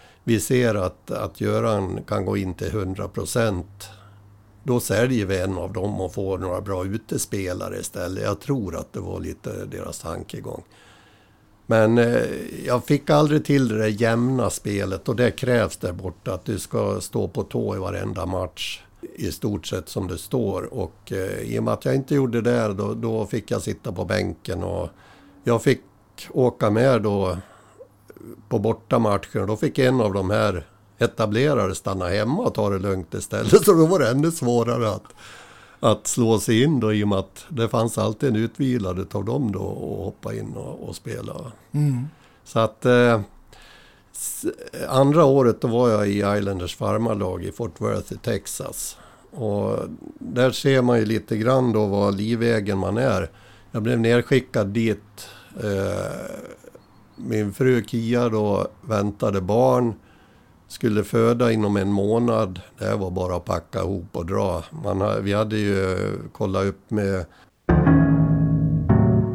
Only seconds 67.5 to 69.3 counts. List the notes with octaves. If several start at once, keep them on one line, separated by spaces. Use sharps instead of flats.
D2 D#3 F3
A1 E2 D#3 C#4
D#2 A2 C3 F#3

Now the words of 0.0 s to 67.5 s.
vi ser att, att Göran kan gå in till 100 procent då säljer vi en av dem och får några bra utespelare istället. Jag tror att det var lite deras tankegång. Men eh, jag fick aldrig till det där jämna spelet och det krävs där borta att du ska stå på tå i varenda match i stort sett som det står. Och eh, i och med att jag inte gjorde det där då, då fick jag sitta på bänken och jag fick åka med då på bortamatchen. Då fick en av de här etablerade stanna hemma och ta det lugnt istället. Så då var det ännu svårare att, att slå sig in då i och med att det fanns alltid en utvilad av dem då och hoppa in och, och spela. Mm. Så att eh, andra året då var jag i Islanders farmarlag i Fort Worth i Texas. Och där ser man ju lite grann då vad livvägen man är. Jag blev nerskickad dit. Eh, min fru Kia då väntade barn. Skulle föda inom en månad. Det var bara att packa ihop och dra. Man, vi hade ju kollat upp med